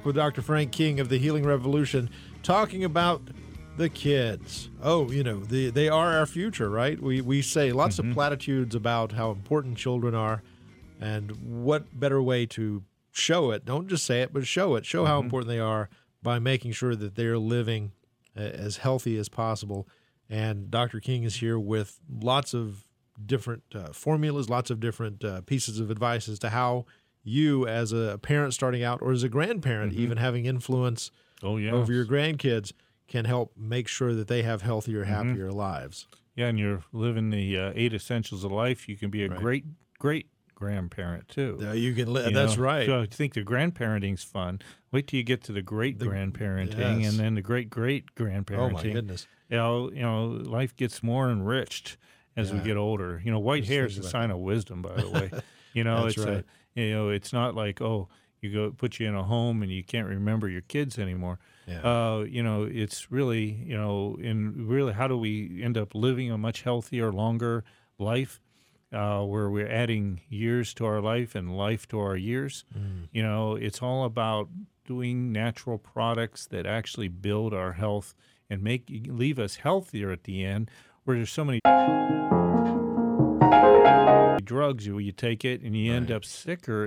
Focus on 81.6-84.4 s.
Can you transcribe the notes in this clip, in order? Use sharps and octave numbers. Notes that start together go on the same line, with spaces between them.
C4 F5 G#5
D#3
D#3
F2
A#3
A#3
A#3
D#2
D#2 F#5 A#5
F5 G#5
G#3 G#4 C5
A#4
C#3 F5 G#5
C#3 D#5 F#5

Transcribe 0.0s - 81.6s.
with Dr. Frank King of the Healing Revolution, talking about the kids. Oh, you know, the, they are our future, right? We we say lots of platitudes about how important children are, and what better way to show it? Don't just say it, but show it. Show how important they are by making sure that they're living uh, as healthy as possible. And Dr. King is here with lots of different uh, formulas, lots of different uh, pieces of advice as to how you, as a parent starting out, or as a grandparent, even having influence Oh, yes. over your grandkids, can help make sure that they have healthier, happier lives. Yeah, and you're living the uh, eight essentials of life. You can be a great, great grandparent too. Uh, you can. Li- You that's know? right. So I think the grandparenting's fun. Wait till you get to the great grandparenting, yes. and then the great great grandparenting. oh my goodness. You know, you know, life gets more enriched as we get older. You know, white hair is a sign of wisdom, by the way. You know, That's it's right. a, you know, it's not like oh, you go put you in a home and you can't remember your kids anymore. Yeah. Uh, you know, it's really you know, in really, how do we end up living a much healthier, longer life? uh, where we're adding years to our life and life to our years. You know, it's all about doing natural products that actually build our health and make leave us healthier at the end. Where there's so many